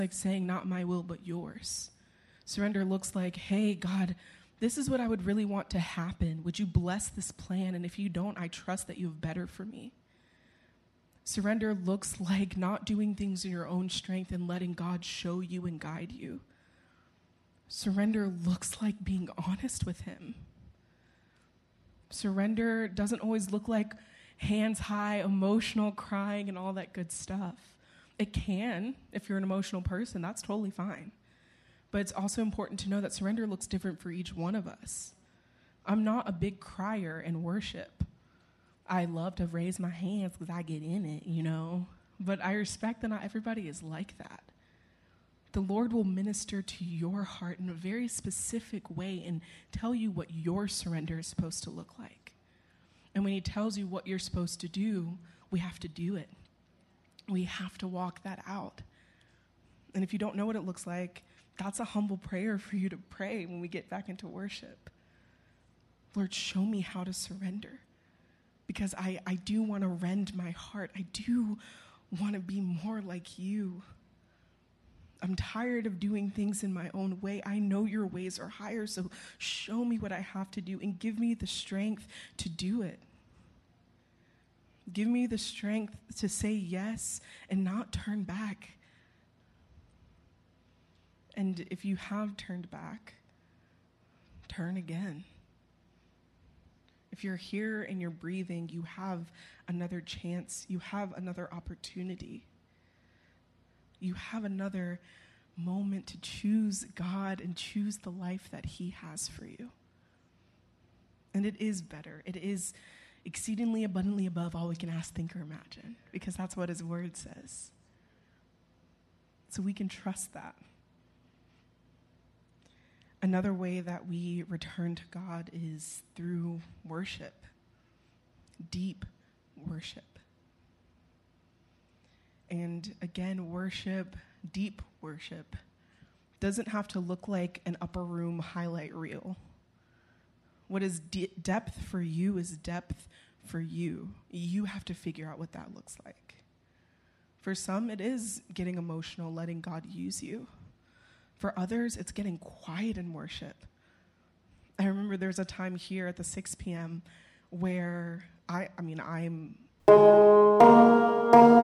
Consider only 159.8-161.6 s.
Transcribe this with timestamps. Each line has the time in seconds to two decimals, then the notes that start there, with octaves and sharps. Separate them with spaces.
159.88 G#3
160.60 A#3
161.33 A#3